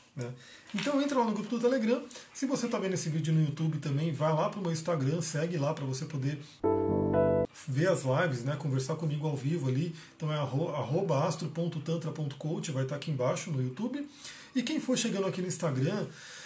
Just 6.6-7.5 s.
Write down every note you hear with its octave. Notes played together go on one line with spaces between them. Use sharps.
G2 E4 A4
G1
G1 B4 E5
B4